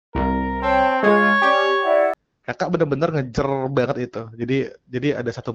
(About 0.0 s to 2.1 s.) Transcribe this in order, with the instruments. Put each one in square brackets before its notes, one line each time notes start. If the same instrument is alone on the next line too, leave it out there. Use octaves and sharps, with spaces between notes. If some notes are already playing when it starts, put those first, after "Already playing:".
[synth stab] C2 [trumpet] A#4
[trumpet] C4 [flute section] C#5 G5 A5
[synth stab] G#3 [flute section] F4 G#6 [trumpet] C#5
[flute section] C#4 D5 [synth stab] G4
[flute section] E4 D5 F#5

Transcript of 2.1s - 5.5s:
kakak bener-bener ngejer banget itu. Jadi jadi ada satu